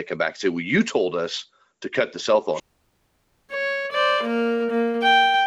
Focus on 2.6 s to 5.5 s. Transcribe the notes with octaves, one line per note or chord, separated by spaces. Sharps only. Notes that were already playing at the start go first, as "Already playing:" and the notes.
C#5
C5 D5
A#3 A#4
A#3
G5